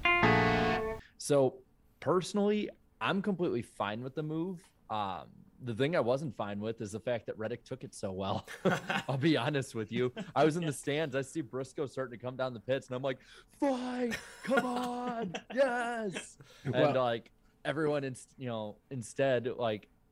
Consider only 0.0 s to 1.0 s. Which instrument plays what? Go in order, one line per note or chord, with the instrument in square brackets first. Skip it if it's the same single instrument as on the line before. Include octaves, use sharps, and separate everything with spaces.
[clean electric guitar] F4
[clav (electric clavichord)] A#1 G#4 [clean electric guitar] A3 [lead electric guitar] A#3 F#4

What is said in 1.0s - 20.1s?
So personally, I'm completely fine with the move. Um, the thing I wasn't fine with is the fact that Reddick took it so well. I'll be honest with you. I was in the stands. I see Briscoe starting to come down the pits, and I'm like, "Fight! Come on! yes!" and like everyone, in, you know, instead, like